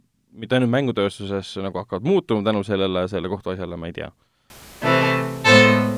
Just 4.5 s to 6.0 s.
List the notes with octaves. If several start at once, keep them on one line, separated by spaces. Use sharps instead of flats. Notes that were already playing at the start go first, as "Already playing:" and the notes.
C3 E3 A3
A2 G#3 B3 A4 C5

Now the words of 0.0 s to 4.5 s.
mitte ainult mängutööstuses nagu hakkavad muutuma tänu sellele, selle kohtuasjale, ma ei tea.